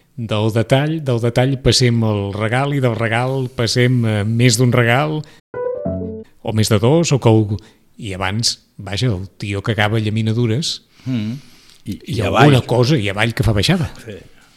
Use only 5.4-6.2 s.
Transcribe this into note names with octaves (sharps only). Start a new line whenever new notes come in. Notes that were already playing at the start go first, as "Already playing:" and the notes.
B4
C5
D5
F#2 E5
A3